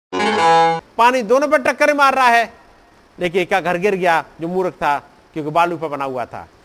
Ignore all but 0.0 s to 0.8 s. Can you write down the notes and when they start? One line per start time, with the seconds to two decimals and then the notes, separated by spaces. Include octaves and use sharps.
0.13 F#2
0.19 G#3
0.25 A3
0.31 G#2
0.37 E3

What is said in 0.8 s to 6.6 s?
पानी दोनों पे टक्कर मार रहा है। लेकिन एक घर गिर गया जो मूर्ख था क्योंकि बालू पर बना हुआ था।